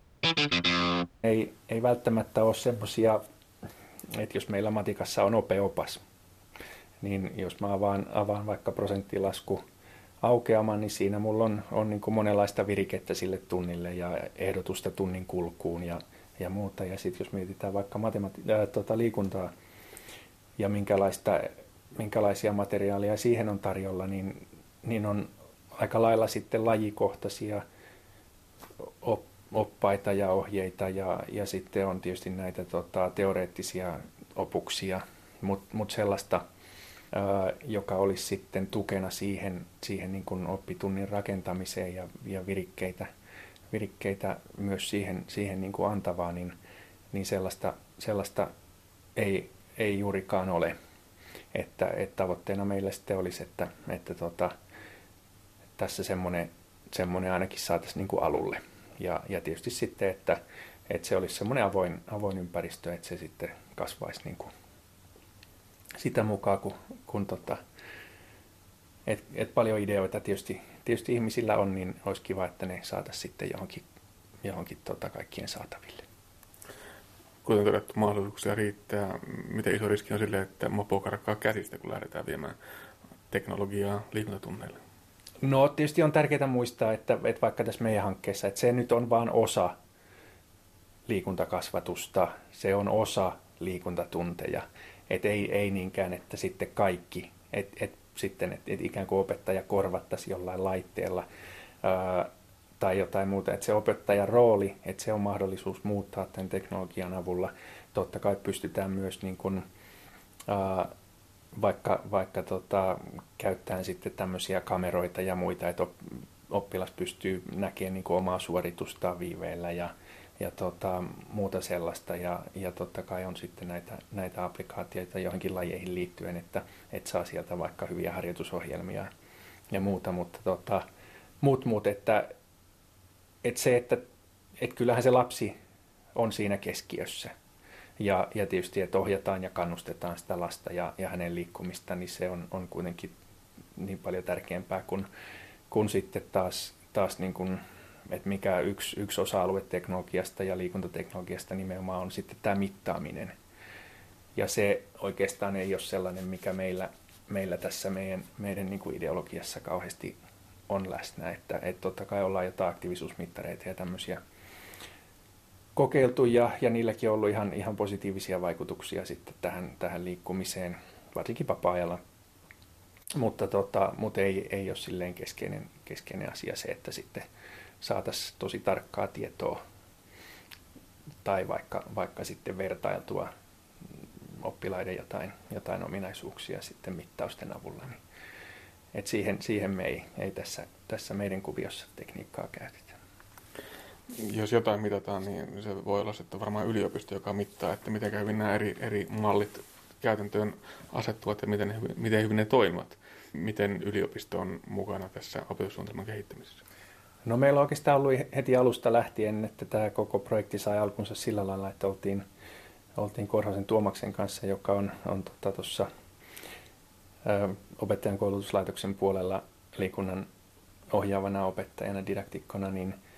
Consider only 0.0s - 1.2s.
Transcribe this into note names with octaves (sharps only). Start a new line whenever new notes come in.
E3
D3
F2
F2